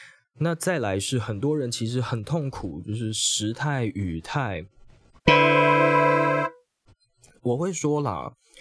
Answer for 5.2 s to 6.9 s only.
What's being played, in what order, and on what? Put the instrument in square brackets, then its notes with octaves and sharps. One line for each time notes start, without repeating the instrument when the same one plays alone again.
[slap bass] D3 [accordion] E4 C5 [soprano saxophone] B4